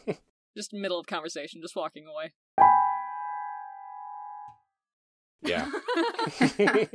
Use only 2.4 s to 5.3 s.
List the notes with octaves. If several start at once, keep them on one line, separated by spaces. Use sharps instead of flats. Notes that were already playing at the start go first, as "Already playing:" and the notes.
G5 G#5 B5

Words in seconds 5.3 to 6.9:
Yeah.